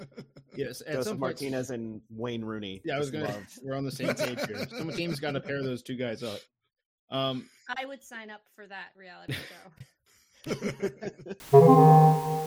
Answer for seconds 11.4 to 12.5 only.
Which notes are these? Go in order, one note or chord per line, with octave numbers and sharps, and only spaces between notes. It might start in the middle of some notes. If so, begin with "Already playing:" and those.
C#3
E3
C4
D#3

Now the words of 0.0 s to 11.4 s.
Yes. At Josef Martinez and Wayne Rooney. Yeah, I was going to. We're on the same page here. Some team's got to pair those two guys up. Um, I would sign up for that reality show.